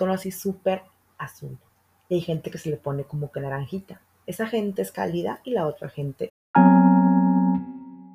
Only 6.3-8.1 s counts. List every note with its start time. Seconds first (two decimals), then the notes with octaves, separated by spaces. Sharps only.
6.55 F#3 B3 C4 G#5 A#5 F6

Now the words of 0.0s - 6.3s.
tono así súper azul. Y hay gente que se le pone como que naranjita. Esa gente es cálida y la otra gente,